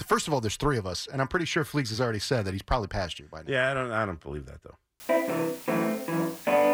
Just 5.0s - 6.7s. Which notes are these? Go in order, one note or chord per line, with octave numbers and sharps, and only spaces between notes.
C4 E4
C2 C3 E3
F#2 E3 A3 C4
F#2 E3
G2 D3 B3 D4